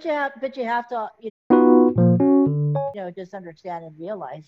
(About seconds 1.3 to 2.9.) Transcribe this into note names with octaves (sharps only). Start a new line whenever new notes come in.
B3 D#4 F4 F#4 B4
A#2 F3 A#3
C#4 F#4
D3
C#5 G#5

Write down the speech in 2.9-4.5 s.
know just understand and realize